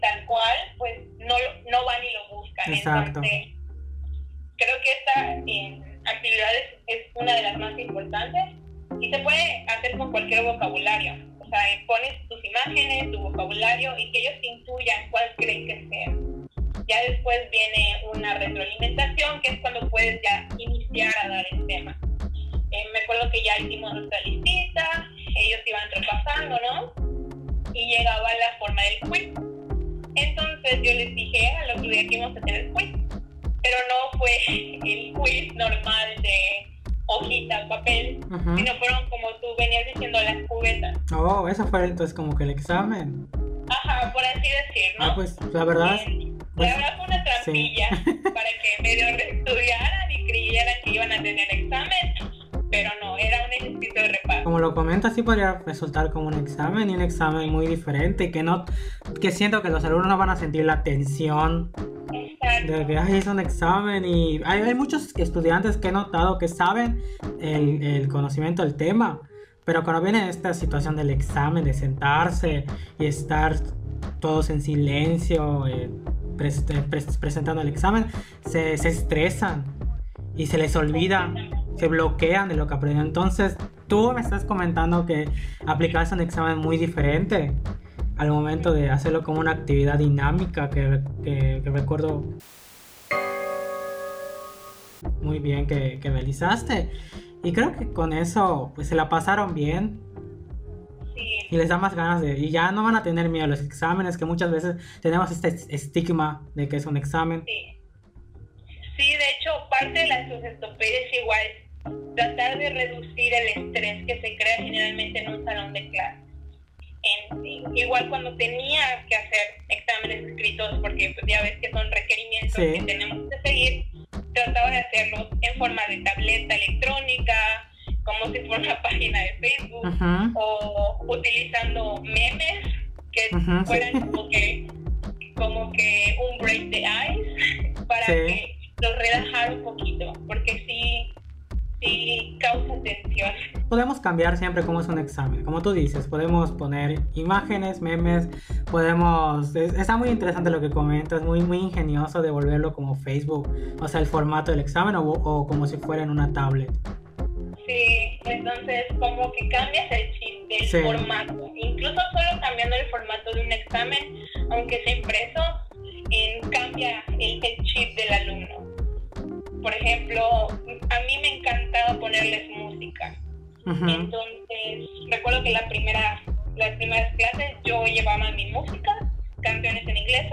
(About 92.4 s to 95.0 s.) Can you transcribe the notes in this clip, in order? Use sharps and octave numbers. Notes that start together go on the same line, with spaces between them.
A2 G3 B3 C#5 D5 C#6 D#6 C7